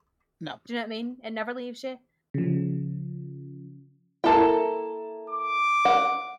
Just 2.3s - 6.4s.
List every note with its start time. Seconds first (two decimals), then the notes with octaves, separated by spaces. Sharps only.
2.34 C#3 F3
4.24 A#3 E4 A4 G5 A5
5.30 D6
5.85 F#5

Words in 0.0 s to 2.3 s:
No. Do you know what I mean? It never leaves you.